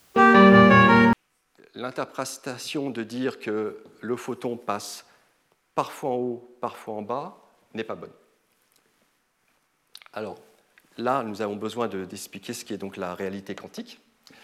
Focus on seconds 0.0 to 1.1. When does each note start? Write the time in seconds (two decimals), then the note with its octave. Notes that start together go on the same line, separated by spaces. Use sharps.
0.16 A#3 G4
0.34 G3 D5
0.52 A#2 D5
0.70 A#2 C#5
0.88 A#3 A#4